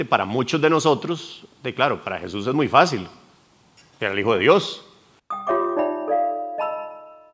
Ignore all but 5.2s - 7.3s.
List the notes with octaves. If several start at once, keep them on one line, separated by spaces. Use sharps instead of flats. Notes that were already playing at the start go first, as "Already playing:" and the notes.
G5 D#6
F4 G4 C#5 E5 G5 D6
D#4 C#5 D5 E5 G5 B5
A4 D5 F5
D#5 A5 B5 E6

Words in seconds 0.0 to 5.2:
para muchos de nosotros, de claro, para Jesús es muy fácil, era el Hijo de Dios.